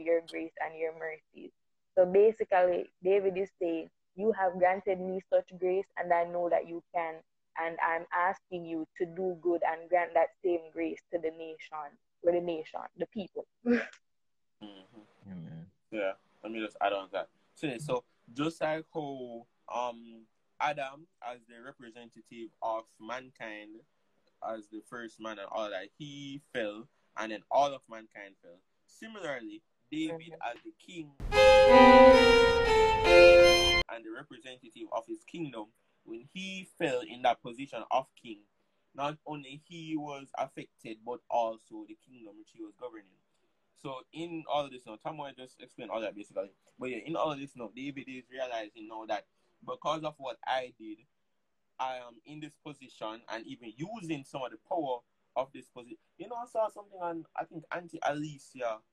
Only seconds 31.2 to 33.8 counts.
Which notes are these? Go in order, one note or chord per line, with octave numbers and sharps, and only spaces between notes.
G#4 C5
B3 C4
A#4
A4
F4 C5
C6